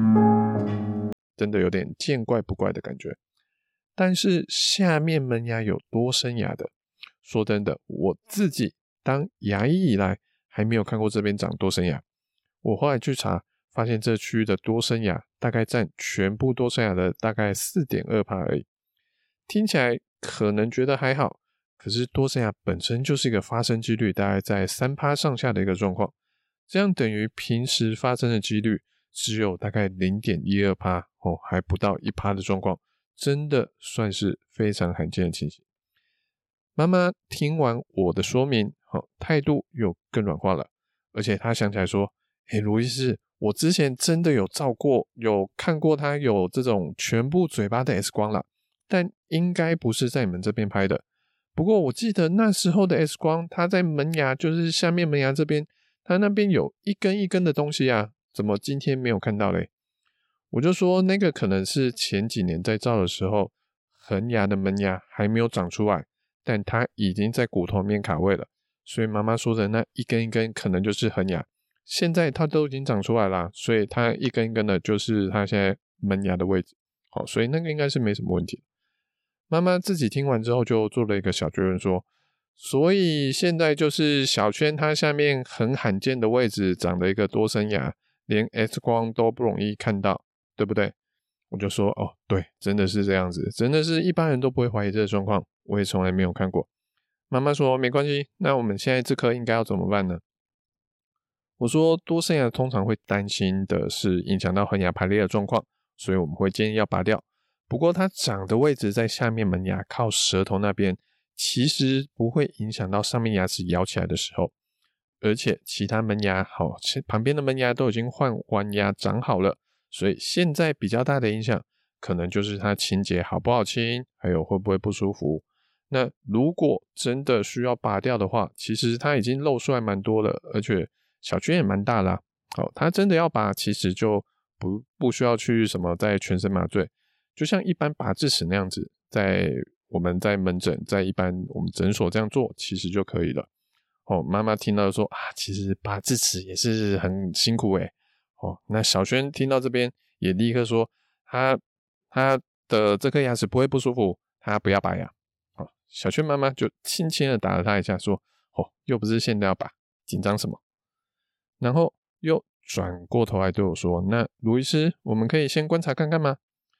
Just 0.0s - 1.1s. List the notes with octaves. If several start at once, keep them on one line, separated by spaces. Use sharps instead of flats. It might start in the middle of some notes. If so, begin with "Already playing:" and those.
Already playing: A2
G#4
G#2